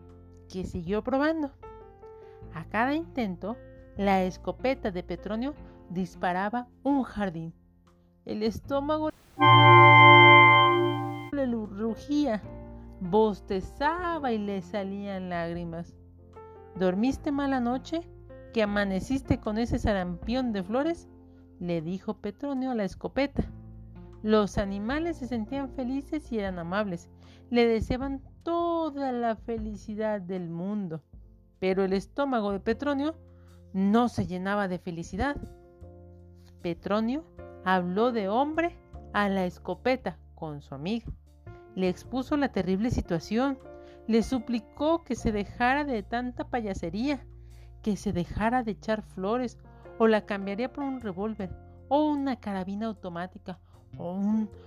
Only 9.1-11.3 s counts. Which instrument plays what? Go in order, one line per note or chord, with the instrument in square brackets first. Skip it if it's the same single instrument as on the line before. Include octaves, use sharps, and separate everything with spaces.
[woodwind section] A#2 D4 F4 G5 C6